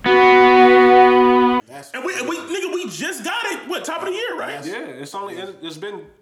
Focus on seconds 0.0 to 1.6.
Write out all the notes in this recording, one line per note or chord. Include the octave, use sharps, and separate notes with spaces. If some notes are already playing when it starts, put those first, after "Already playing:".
B3 F#4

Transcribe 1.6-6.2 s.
That's And we, and we nigga we just got it. What top of the year, right? Yeah, it's only, it, it's been